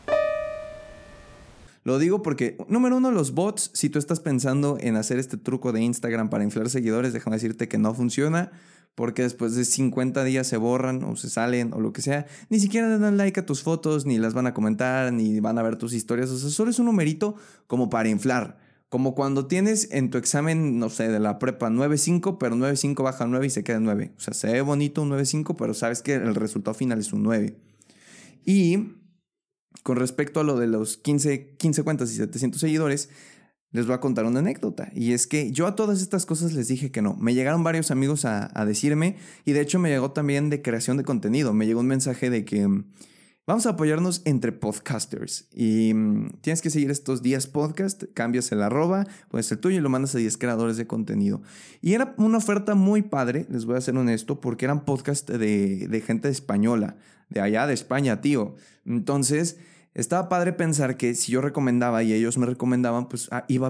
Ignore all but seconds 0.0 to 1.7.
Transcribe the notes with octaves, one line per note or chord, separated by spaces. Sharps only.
D5 D#5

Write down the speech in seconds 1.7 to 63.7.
lo digo porque, número uno, los bots, si tú estás pensando en hacer este truco de Instagram para inflar seguidores, déjame decirte que no funciona, porque después de 50 días se borran o se salen o lo que sea, ni siquiera le dan like a tus fotos, ni las van a comentar, ni van a ver tus historias, o sea, solo es un numerito como para inflar. Como cuando tienes en tu examen, no sé, de la prepa 9.5, pero 9.5 baja a 9 y se queda en 9. O sea, se ve bonito un 9.5, pero sabes que el resultado final es un 9. Y con respecto a lo de los 15, 15 cuentas y 700 seguidores, les voy a contar una anécdota. Y es que yo a todas estas cosas les dije que no. Me llegaron varios amigos a, a decirme y de hecho me llegó también de creación de contenido. Me llegó un mensaje de que Vamos a apoyarnos entre podcasters y mm, tienes que seguir estos 10 podcasts, cambias el arroba, pones el tuyo y lo mandas a 10 creadores de contenido. Y era una oferta muy padre, les voy a ser honesto, porque eran podcasts de, de gente española, de allá de España, tío. Entonces, estaba padre pensar que si yo recomendaba y ellos me recomendaban, pues ah, iba a